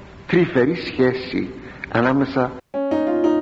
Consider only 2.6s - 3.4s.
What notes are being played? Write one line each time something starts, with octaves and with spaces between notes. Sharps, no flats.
C#4
D#4
F4
D#4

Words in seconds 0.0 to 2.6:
τρυφερή σχέση ανάμεσα